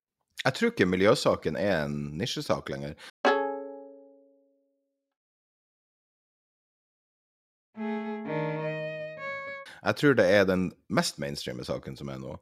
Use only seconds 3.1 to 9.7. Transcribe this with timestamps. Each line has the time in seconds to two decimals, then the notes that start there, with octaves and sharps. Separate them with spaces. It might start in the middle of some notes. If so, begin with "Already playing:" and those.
3.25 C#4 G#4 A4
7.76 A3 G#4
8.26 D#3 D4
8.62 D#5
9.19 C#5